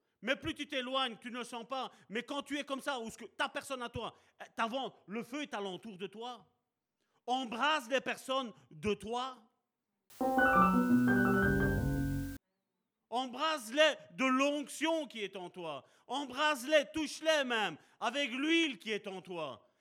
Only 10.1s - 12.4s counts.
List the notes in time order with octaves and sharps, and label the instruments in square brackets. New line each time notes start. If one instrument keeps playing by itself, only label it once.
[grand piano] C4
C4 F#6
E6
F#3 D6
E6
B3
B2
G3 G6
F#6
G3 E6
F#6
F#1 G6
F#1 G6
F#1
F#1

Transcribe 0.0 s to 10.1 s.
Mais plus tu t'éloignes, tu ne le sens pas. Mais quand tu es comme ça, où ta personne à toi, avant, le feu est alentour de toi. Embrasse les personnes de toi.